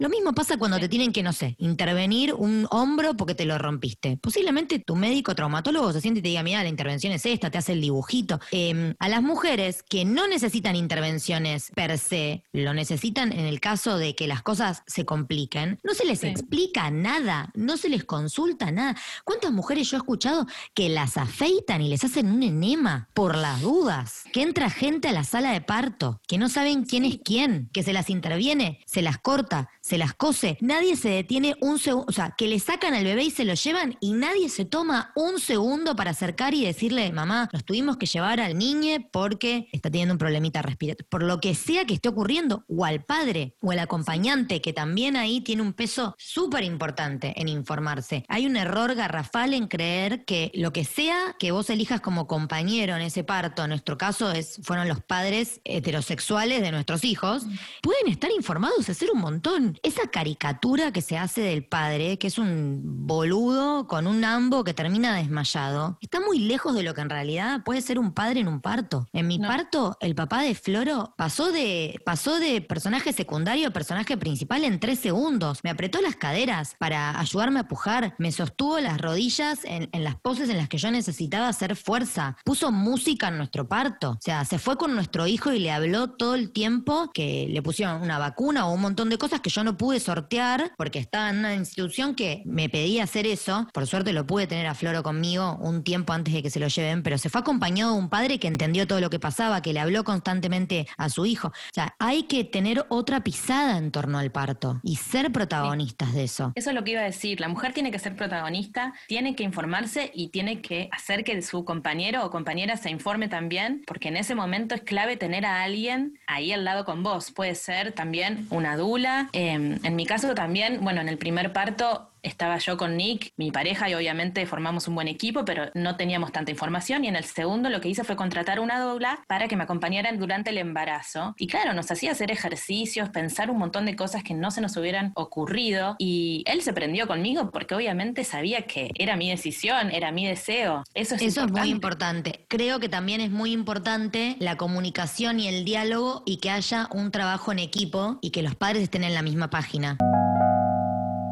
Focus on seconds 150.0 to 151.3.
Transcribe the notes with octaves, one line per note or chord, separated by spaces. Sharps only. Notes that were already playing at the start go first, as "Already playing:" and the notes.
Already playing: G#2 F#3 B3 D#5 F#5
F5 G#5
F5
D#5 F#5